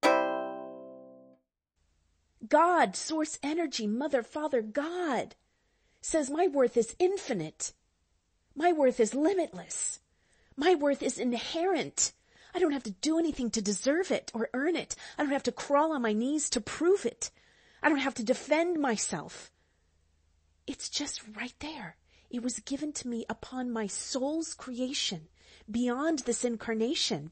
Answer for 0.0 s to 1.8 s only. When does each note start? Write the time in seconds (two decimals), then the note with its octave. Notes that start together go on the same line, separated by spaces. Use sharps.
0.03 C3 G3 E4 C5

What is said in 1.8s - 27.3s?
God, source energy, mother, father, God says my worth is infinite. My worth is limitless. My worth is inherent. I don't have to do anything to deserve it or earn it. I don't have to crawl on my knees to prove it. I don't have to defend myself. It's just right there. It was given to me upon my soul's creation, beyond this incarnation,